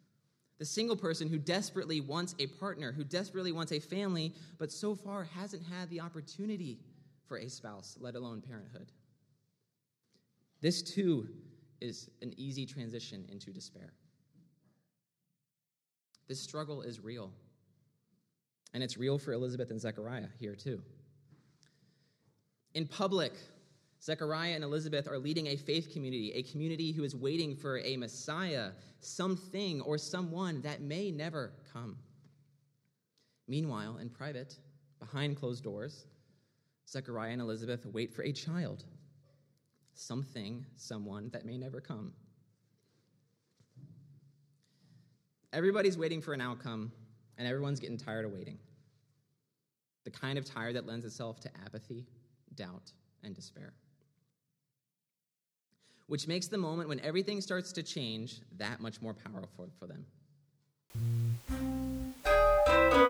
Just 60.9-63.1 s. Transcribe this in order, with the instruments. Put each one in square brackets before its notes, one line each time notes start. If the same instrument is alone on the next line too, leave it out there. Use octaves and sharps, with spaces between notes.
[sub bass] A#2
[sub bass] B1 [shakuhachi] C4
[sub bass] D#1 [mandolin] G#4 G5 [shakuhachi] D5
[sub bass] C2 [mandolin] C4 E4 C5
[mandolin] B3 C#4 B4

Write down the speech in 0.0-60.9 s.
The single person who desperately wants a partner, who desperately wants a family, but so far hasn't had the opportunity for a spouse, let alone parenthood. This too is an easy transition into despair. This struggle is real. And it's real for Elizabeth and Zechariah here too. In public, Zechariah and Elizabeth are leading a faith community, a community who is waiting for a Messiah, something or someone that may never come. Meanwhile, in private, behind closed doors, Zechariah and Elizabeth wait for a child, something, someone that may never come. Everybody's waiting for an outcome, and everyone's getting tired of waiting. The kind of tired that lends itself to apathy, doubt, and despair. Which makes the moment when everything starts to change that much more powerful for them.